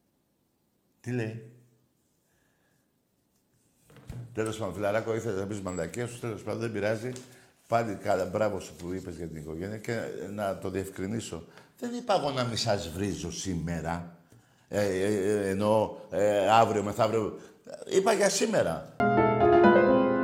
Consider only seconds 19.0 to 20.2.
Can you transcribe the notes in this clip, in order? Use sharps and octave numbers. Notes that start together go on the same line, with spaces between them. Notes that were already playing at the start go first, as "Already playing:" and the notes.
Already playing: B2 G#3 F5
E4 A4
F4 G#4
F4
G#3 B4
C5
C4